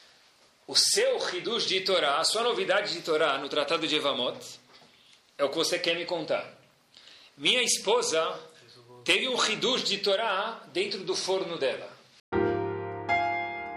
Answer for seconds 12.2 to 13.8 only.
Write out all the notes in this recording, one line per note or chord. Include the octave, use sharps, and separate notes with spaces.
G#2 F3 A#3 G4 A#4
F5 G#5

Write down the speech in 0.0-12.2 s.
O seu Hidush de Torá, a sua novidade de Torá no Tratado de Evamot, é o que você quer me contar. Minha esposa teve um Hidush de Torá dentro do forno dela.